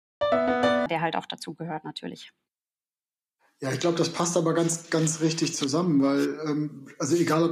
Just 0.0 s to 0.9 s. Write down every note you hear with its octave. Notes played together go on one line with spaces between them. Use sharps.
D5
B3 E5
B3
B3 D5